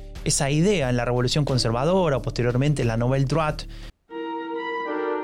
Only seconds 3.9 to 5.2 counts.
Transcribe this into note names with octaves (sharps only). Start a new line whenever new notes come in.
E4 A#4 A#5
A#4 B5
D4 D#4 F#4 A4 A#4 G5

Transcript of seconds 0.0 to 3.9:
Esa idea en la Revolución Conservadora o posteriormente en la Nouvelle Droite